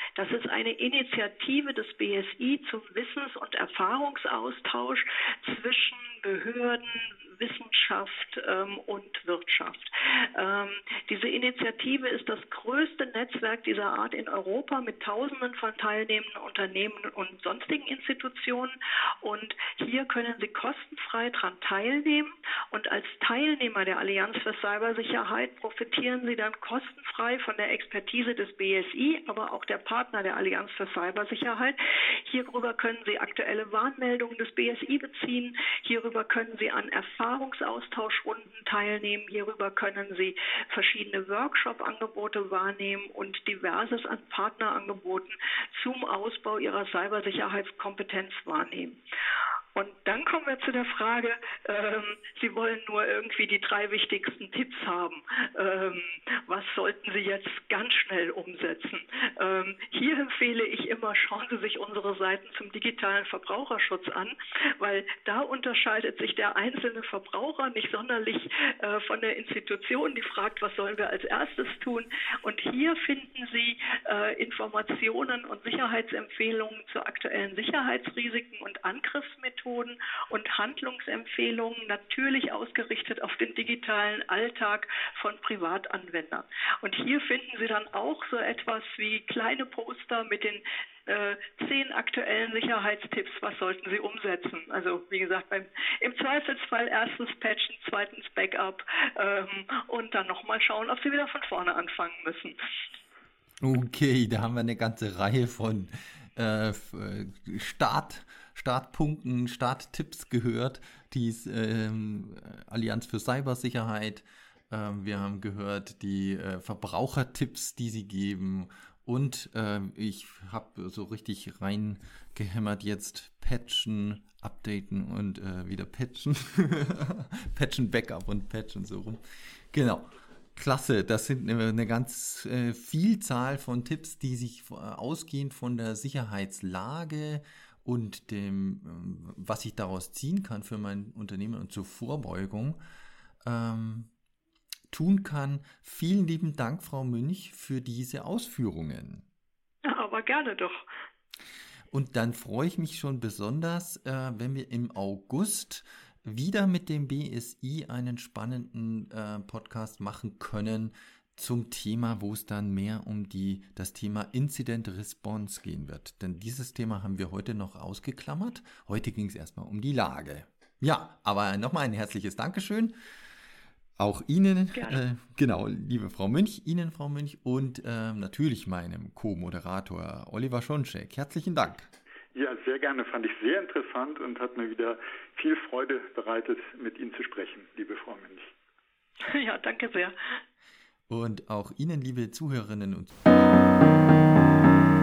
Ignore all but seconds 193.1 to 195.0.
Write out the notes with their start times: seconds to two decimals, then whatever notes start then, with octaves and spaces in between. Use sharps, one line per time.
193.26 F#2 B3 D#4
193.53 F#2
193.81 D#3
194.09 D#3
194.36 F#2
194.64 F#2